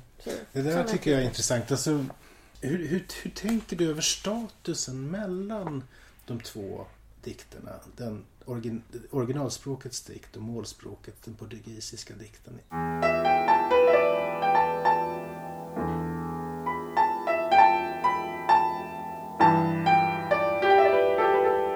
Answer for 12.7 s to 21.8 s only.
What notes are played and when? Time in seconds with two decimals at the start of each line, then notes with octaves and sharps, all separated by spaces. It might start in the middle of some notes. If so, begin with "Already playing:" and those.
Already playing: E2
13.02 E5
13.25 G5
13.48 A5
13.71 B4
13.87 E5
13.93 D5
14.42 G5
14.55 A5
14.85 A5
15.76 E2 D3
16.66 B5
16.97 A5
17.27 E5
17.52 G5
17.58 A5
18.04 B5
18.49 A5
19.40 G2 E3 A5
19.86 G5
20.31 D5
20.62 G4
20.70 G5
20.78 E5
20.85 D5
20.92 B4
21.18 A4
21.22 G4
21.33 B4
21.44 A4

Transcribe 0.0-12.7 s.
Så, det där tycker jag är intressant. Alltså, hur, hur, hur tänker du över statusen mellan de två dikterna? Den origin, originalspråkets dikt och målspråket, den portugisiska dikten.